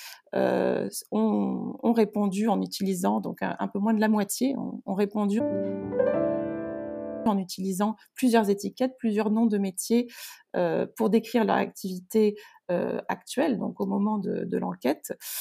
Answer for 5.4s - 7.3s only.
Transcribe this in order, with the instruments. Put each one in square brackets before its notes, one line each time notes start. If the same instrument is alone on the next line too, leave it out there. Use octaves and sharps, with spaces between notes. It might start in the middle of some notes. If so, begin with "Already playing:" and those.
Already playing: [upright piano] A2 D4 D5
G3
D2
B4
C5
D5
D3 E4 E5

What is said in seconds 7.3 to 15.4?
en utilisant plusieurs étiquettes, plusieurs noms de métiers pour décrire leur activité actuelle, donc au moment de, l'enquête,